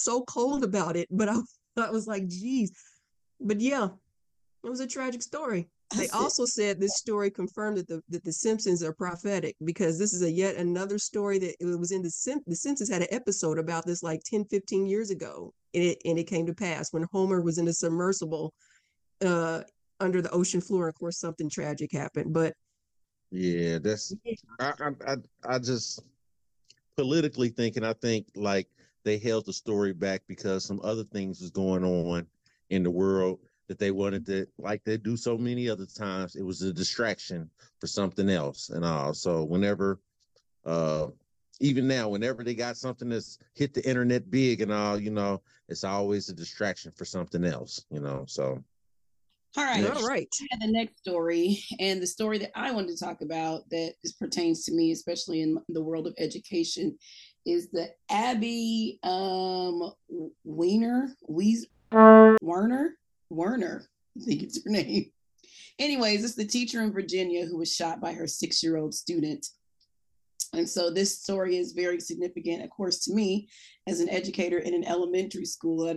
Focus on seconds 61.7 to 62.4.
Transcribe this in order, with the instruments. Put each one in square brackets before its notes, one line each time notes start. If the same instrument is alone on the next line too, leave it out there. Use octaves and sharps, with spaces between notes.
[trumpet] A3